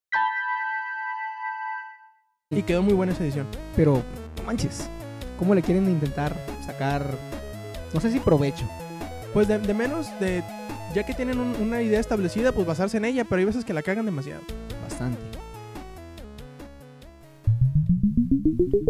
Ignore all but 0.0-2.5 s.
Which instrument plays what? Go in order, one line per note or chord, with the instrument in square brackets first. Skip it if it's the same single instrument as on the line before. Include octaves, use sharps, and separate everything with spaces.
[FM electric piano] A5 B5 G6 B6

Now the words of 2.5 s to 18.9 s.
Y quedó muy buena esa edición. Pero, no manches, ¿cómo le quieren intentar sacar, no sé si provecho? Pues de, de menos, de ya que tienen un- una idea establecida, pues basarse en ella, pero hay veces que la cagan demasiado. Bastante.